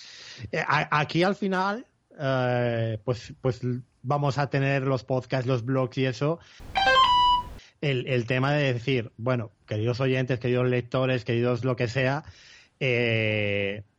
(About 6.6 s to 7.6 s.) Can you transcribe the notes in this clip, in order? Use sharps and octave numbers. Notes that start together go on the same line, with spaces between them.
G5
C5
C6
B5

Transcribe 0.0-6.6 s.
Eh, a- aquí al final, eh, pues, pues vamos a tener los podcasts, los blogs y eso,